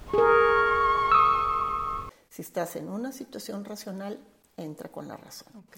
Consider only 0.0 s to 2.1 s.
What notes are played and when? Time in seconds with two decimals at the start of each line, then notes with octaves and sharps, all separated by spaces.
0.14 G#4 A#4 C#6
1.12 D#6 E6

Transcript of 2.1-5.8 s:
Si estás en una situación racional, entra con la razón.